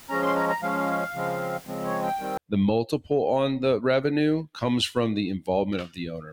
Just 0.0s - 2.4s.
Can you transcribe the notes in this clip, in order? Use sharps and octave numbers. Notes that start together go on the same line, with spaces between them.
F3 G#3 C#4 A#5
C6
A#5
A#5
F3 G#3 C#4 F5
C#3 F3 G#3 C4
C#3 F3 G#3 C4
C#5
G5
D#3 G3 C4